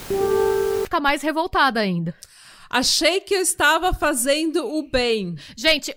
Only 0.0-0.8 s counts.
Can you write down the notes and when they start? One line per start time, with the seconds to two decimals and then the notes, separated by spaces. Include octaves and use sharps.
0.10 G4
0.21 A4
0.31 A4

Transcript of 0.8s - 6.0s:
ficar mais revoltada ainda. Achei que eu estava fazendo o bem. Gente,